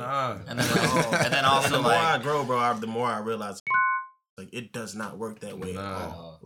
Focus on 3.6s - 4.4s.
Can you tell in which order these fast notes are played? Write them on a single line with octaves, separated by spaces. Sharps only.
C#7 C6 F#6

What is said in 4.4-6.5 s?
like it does not work that way at Nah. all.